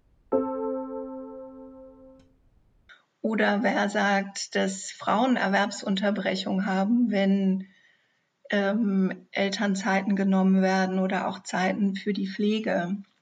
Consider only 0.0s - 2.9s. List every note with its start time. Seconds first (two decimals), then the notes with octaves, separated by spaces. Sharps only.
0.32 C4 A4